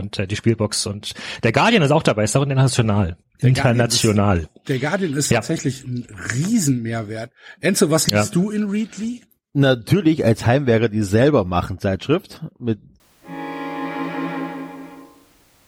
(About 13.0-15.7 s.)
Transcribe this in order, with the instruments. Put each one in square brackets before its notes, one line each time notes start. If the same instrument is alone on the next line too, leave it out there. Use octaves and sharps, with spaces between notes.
[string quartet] E3 C#4 D4 F4 G#4 A#4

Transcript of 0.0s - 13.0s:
und äh, die Spielbox und der Guardian ist auch dabei, ist auch international. international. Der Guardian ist Ja. tatsächlich ein Riesenmehrwert. Enzo, was Ja. liest du in Readly? Natürlich als Heimwerker die selber machen Zeitschrift mit